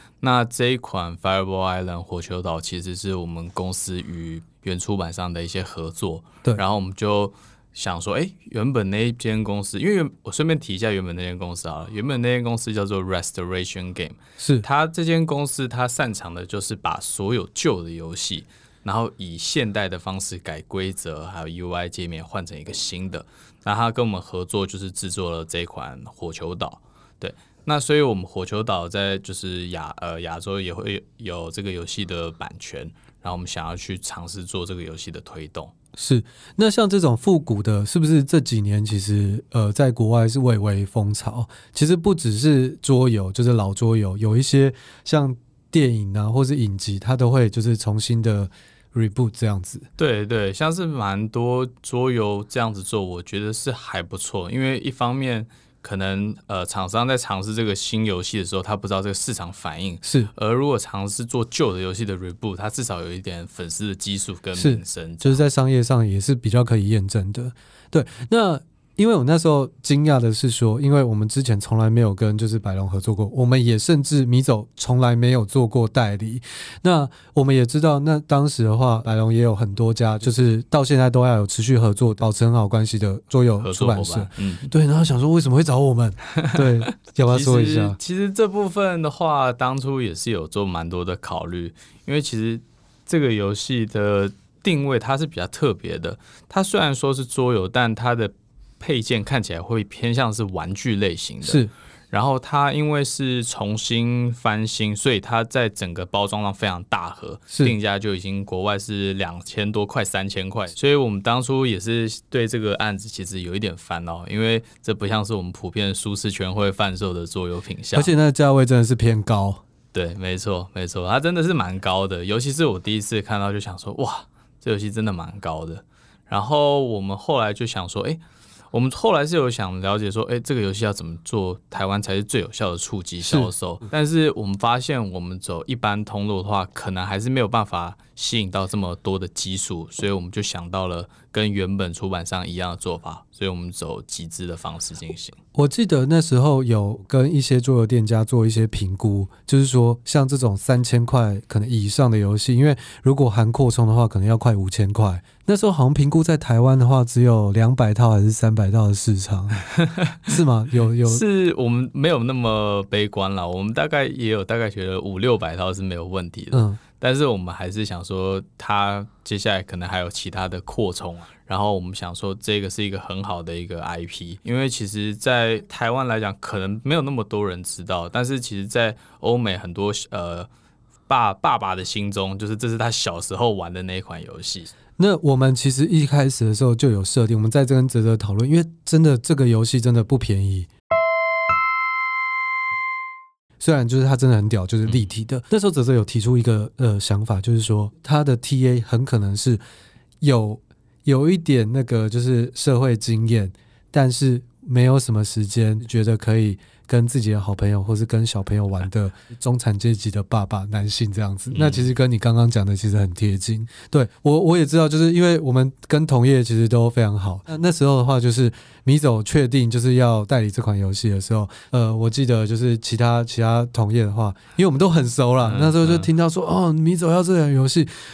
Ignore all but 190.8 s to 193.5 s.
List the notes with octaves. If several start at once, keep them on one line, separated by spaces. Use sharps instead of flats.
E5 C6
E6